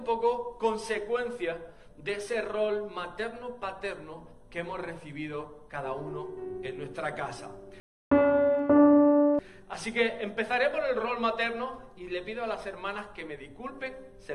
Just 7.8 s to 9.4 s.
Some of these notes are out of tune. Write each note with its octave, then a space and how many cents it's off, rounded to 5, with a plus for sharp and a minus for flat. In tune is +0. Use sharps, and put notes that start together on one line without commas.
D4 -45
D4 -15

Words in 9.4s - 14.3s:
Así que empezaré por el rol materno y le pido a las hermanas que me disculpen, se